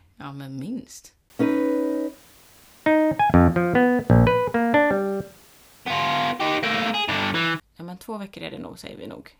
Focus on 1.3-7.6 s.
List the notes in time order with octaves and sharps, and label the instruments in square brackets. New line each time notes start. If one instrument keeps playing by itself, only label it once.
[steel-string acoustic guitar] C#4 D#4 B4
[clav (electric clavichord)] D#4
G#5
F2
F3
B3
A#1
B4
A#3
D4
G3
[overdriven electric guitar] B3 F4
D#4 G4
A3 A#3
G#4
G2 D3
E3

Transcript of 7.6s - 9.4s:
Ja, men två veckor är det nog, säger vi nog.